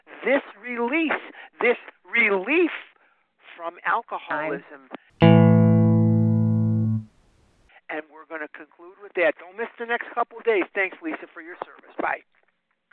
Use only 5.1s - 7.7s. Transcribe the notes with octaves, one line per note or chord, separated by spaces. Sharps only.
A2 E3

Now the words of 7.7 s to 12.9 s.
And we're going to conclude with that. Don't miss the next couple of days. Thanks, Lisa, for your service. Bye.